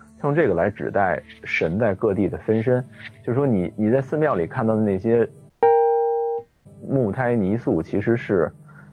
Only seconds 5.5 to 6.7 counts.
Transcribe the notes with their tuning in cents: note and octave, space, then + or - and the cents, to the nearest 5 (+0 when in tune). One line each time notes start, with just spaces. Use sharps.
A#4 +0 G5 +20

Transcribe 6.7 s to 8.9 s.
木胎泥塑，其实是